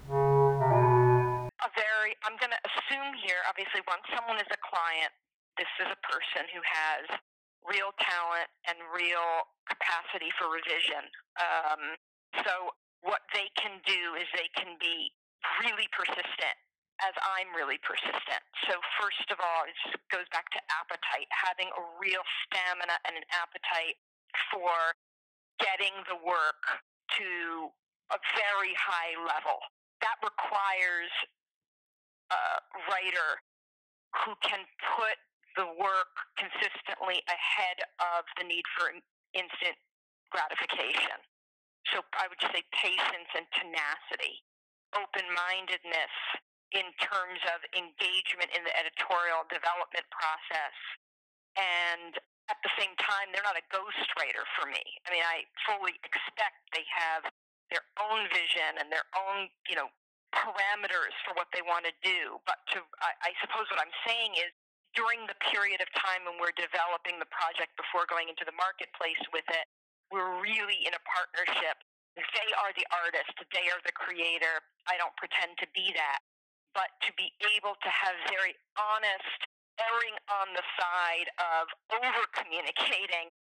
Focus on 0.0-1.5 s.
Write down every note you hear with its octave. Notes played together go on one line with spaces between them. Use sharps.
C#3
C3
B2